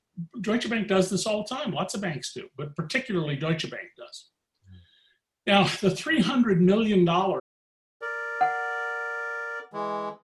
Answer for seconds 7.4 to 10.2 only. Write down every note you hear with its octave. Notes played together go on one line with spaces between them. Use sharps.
A#4 D5
F#5
E3 G#3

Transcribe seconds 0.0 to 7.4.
Deutsche Bank does this all the time. Lots of banks do, but particularly Deutsche Bank does. Now, the $300 million